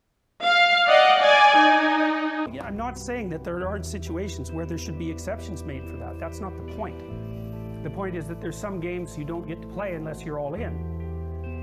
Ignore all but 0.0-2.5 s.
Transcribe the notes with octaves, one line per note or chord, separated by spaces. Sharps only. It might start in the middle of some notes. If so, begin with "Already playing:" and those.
F5
D5 D#5 F#5
D5 G#5
D#4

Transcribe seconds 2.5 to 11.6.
I'm not saying that there aren't situations where there should be exceptions made for that. That's not the point. The point is that there's some games you don't get to play unless you're all in.